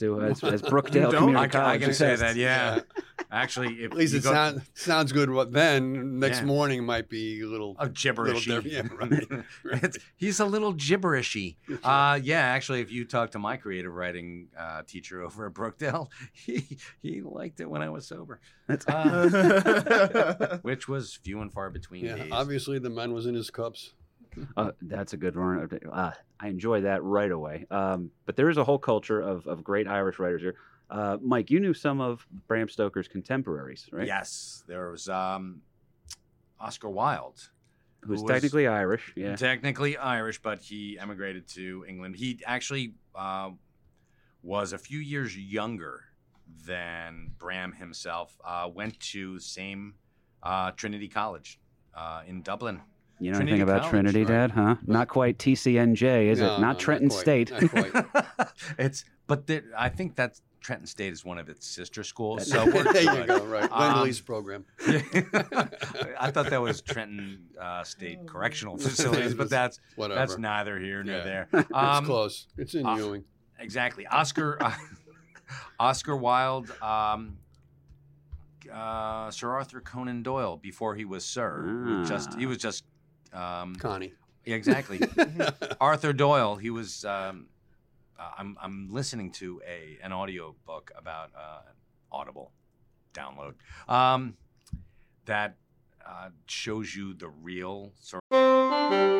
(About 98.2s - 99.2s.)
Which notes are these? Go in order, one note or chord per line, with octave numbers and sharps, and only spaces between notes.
C4
D4
G3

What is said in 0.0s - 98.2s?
to as, as Brookdale? Community I can, I can say that. Yeah. Actually, if At least you it go- sound, sounds good. What then? Next Yeah. morning might be a little. a gibberishy. Little yeah, right. It's- he's a little gibberishy. Uh, yeah, actually, if you talk to my creative writing uh, teacher over at Brookdale, he he liked it when I was sober, That's- uh, which was few and far between. yeah, days. obviously the man was in his cups. Uh, that's a good one. Uh, I enjoy that right away. Um, but there is a whole culture of, of great Irish writers here. Uh, Mike, you knew some of Bram Stoker's contemporaries, right? Yes, there was um, Oscar Wilde. Who's who was- technically Irish. Yeah. Technically Irish, but he emigrated to England. He actually uh, was a few years younger than Bram himself. Uh, went to same uh, Trinity College uh, in Dublin. You know Trinity anything about College, Trinity, right. Dad? Huh? Not quite TCNJ, is No, it? no, Not Trenton quite, State. not quite. it's but there, I think that's Trenton State is one of its sister schools, so we're there you go. Right, Um, Lend-Lease program. I thought that was Trenton uh, State Correctional Facilities, but that's Whatever. that's neither here nor Yeah. there. it's Um, close. It's in uh, Ewing. Exactly, Oscar Oscar Wilde, um, uh, Sir Arthur Conan Doyle before he was Sir. Just he was just um, Connie. yeah, exactly. Arthur Doyle. He was. Um, uh, I'm I'm listening to a an audio book about uh, Audible download um, that uh, shows you the real Sir